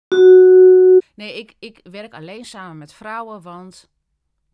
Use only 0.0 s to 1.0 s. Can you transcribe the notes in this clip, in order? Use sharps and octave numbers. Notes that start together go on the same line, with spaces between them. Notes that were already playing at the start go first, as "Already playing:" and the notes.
F#4